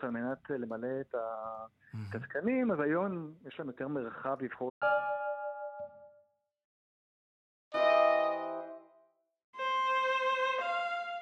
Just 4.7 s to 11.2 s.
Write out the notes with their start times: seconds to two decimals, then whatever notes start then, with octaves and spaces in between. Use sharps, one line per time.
4.82 D5 G#5 F6
7.74 E3 G4 C5 D#5
9.56 C5
10.61 F5